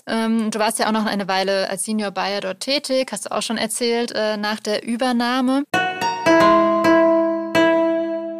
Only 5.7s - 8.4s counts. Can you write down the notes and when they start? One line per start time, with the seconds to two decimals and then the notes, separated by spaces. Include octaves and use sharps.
5.74 F#4
6.01 A#5
6.26 E4
6.40 G#3
6.84 E4
7.55 E4